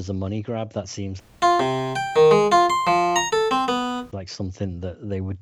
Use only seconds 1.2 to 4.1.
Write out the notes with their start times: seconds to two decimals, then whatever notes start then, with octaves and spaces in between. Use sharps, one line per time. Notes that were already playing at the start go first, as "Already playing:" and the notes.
1.42 F4
1.60 C3
1.96 G5
2.16 D#3
2.31 G#3
2.52 F4
2.70 C6
2.87 F3
3.16 A#5
3.32 A4
3.51 C4
3.68 B3